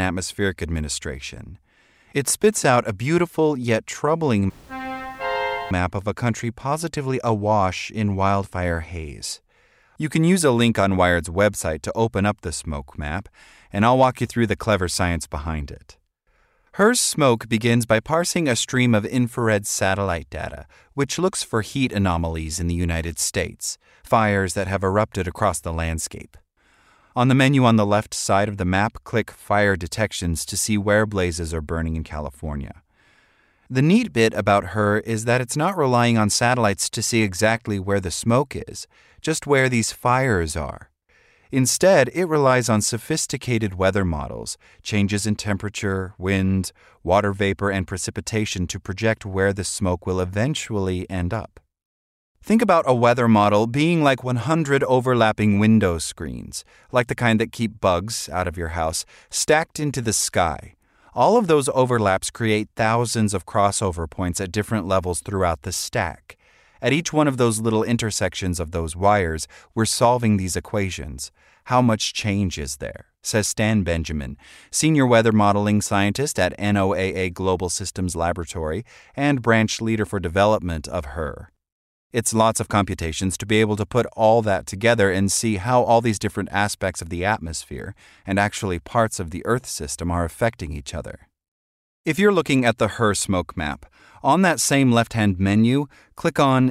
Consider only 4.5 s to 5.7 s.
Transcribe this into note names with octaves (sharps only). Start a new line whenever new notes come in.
C4
G#4 C5 F5 A5 A#5